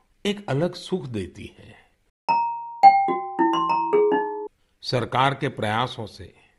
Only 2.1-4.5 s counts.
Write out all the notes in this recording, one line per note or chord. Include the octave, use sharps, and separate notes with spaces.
A#5
G5
F#4
E4
C6
A#5
G#4
D#4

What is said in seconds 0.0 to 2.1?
एक अलग सुख देती है।